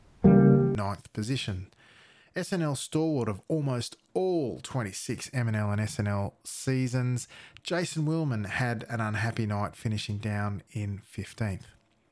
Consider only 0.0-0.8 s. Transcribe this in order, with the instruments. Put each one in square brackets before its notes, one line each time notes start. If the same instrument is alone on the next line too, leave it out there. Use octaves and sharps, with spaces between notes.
[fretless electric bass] C#3 E3 G3 A#3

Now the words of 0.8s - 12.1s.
ninth position. SNL stalwart of almost all 26 MNL and SNL seasons, Jason Willman had an unhappy night finishing down in 15th.